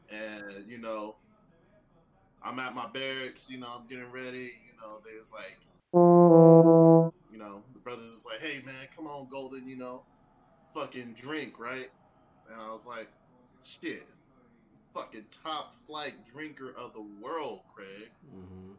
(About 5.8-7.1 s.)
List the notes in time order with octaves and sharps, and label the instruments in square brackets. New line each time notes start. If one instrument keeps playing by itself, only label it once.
[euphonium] F3
E3
E3